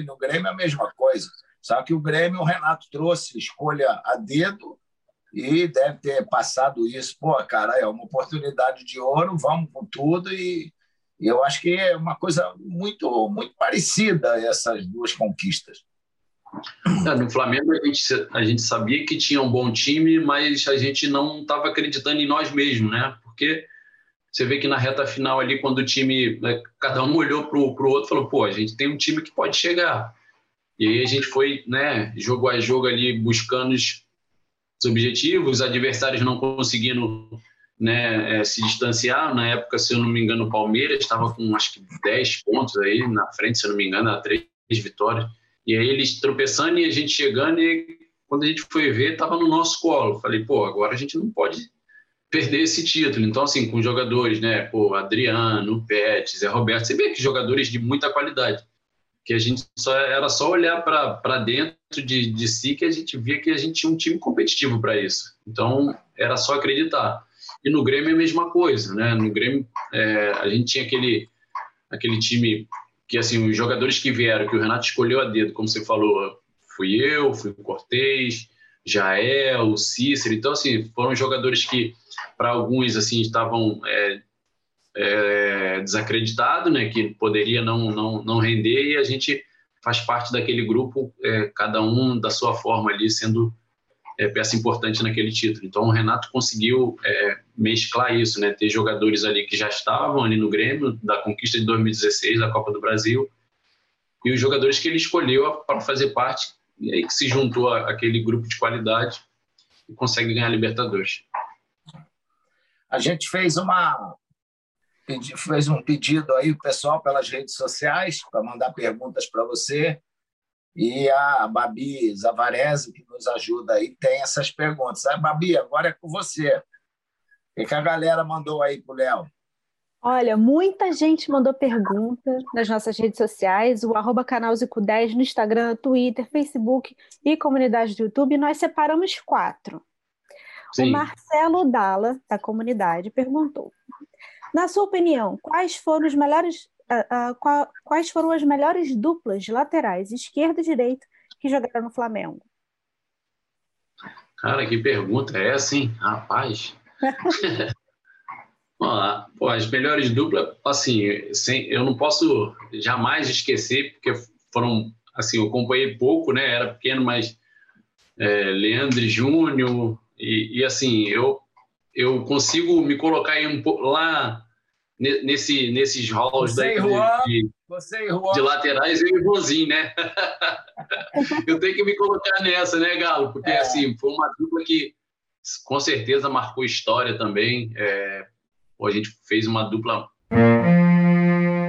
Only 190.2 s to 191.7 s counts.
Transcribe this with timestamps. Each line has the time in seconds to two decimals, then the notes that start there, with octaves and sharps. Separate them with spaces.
190.33 A#2
190.63 F3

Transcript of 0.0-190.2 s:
no Grêmio a mesma coisa. Só que o Grêmio, o Renato trouxe escolha a dedo e deve ter passado isso. Pô, cara, é uma oportunidade de ouro, vamos com tudo. E, e eu acho que é uma coisa muito, muito parecida essas duas conquistas. É, no Flamengo a gente, a gente sabia que tinha um bom time, mas a gente não estava acreditando em nós mesmos, né? Porque você vê que na reta final ali, quando o time, né, cada um olhou para o outro e falou, pô, a gente tem um time que pode chegar. E aí a gente foi, né, jogo a jogo ali, buscando os, objetivos, os adversários não conseguindo né, é, se distanciar. Na época, se eu não me engano, o Palmeiras estava com acho que 10 pontos aí na frente, se eu não me engano, a três vitórias. E aí eles tropeçando e a gente chegando, e quando a gente foi ver, estava no nosso colo. Falei, pô, agora a gente não pode perder esse título. Então, assim, com jogadores, né, pô, Adriano, Pet, Zé Roberto, você vê que jogadores de muita qualidade, que a gente só era só olhar para dentro de, de si que a gente via que a gente tinha um time competitivo para isso. Então, era só acreditar. E no Grêmio é a mesma coisa, né? No Grêmio, é, a gente tinha aquele, aquele time que, assim, os jogadores que vieram, que o Renato escolheu a dedo, como você falou, fui eu, fui o Cortez, Jael, o Cícero. Então, assim, foram jogadores que para alguns assim estavam é, é, desacreditados, né, que poderia não, não, não render e a gente faz parte daquele grupo, é, cada um da sua forma ali sendo é, peça importante naquele título. Então o Renato conseguiu é, mesclar isso, né, ter jogadores ali que já estavam ali no Grêmio da conquista de 2016 da Copa do Brasil e os jogadores que ele escolheu para fazer parte e aí que se juntou àquele grupo de qualidade e consegue ganhar a Libertadores. A gente fez uma fez um pedido aí o pessoal pelas redes sociais para mandar perguntas para você e a Babi Zavarese que nos ajuda aí tem essas perguntas. Babi, agora é com você. O que a galera mandou aí para o Léo? Olha, muita gente mandou pergunta nas nossas redes sociais, o arroba canalzico10 no Instagram, Twitter, Facebook e comunidade do YouTube. Nós separamos quatro. Sim. O Marcelo Dalla, da comunidade, perguntou: Na sua opinião, quais foram os melhores. Uh, uh, qual, quais foram as melhores duplas de laterais, esquerda e direita, que jogaram no Flamengo? Cara, que pergunta é essa, hein? Rapaz. Pô, as melhores duplas, assim, sem, eu não posso jamais esquecer, porque foram, assim, eu acompanhei pouco, né? Era pequeno, mas é, Leandro Júnior, e, e, assim, eu, eu consigo me colocar um, lá nesse, nesses halls daí, de, de, laterais, eu e Rosinho, né? eu tenho que me colocar nessa, né, Galo? Porque, é. assim, foi uma dupla que com certeza marcou história também. É, a gente fez uma dupla